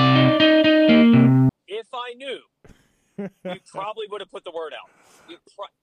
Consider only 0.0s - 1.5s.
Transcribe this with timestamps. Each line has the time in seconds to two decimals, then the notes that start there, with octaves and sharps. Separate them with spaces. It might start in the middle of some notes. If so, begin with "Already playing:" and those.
Already playing: C3 D5
0.15 D#4
0.40 D#4
0.64 D#4
0.89 A#3
1.13 C3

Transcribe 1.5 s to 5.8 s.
if I knew, you probably would have put the word out. We pro-